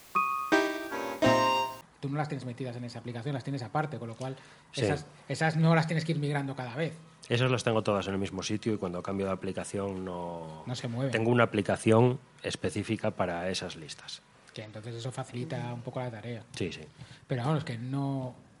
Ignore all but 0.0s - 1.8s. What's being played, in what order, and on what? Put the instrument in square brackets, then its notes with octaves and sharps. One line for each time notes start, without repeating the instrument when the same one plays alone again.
[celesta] C#6 D#6 D#7
[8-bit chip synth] D#4 E4 G4 [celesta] G6
[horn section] G2 A#2 C#4
[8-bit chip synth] A#2 C4 D#4 [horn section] G4 C5 A#5 [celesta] E5 C6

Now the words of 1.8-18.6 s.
tú no las tienes metidas en esa aplicación, las tienes aparte, con lo cual Sí. esas, esas no las tienes que ir migrando cada vez. Esas las tengo todas en el mismo sitio y cuando cambio de aplicación no... No se mueven. Tengo una aplicación específica para esas listas. Que entonces eso facilita un poco la tarea. Sí, sí. Pero vamos, que no.